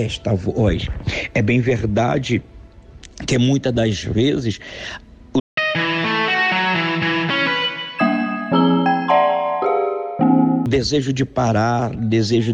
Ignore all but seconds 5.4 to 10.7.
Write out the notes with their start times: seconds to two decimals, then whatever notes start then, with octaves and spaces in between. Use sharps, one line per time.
5.58 D#5
5.75 E3
6.04 A3
6.28 F#4
6.52 F#3
6.75 E3
7.02 E3
7.30 C#4
7.47 B4
7.99 G3 A#3 E5 D#6 G#6 E7
8.52 F3 C4 G#4 A#5 E6 G7
8.86 G5 G#6
9.08 D5 E5 F#5 A5 A#5 C6
9.62 G4 G#4 F5
10.19 E3 A#3 C4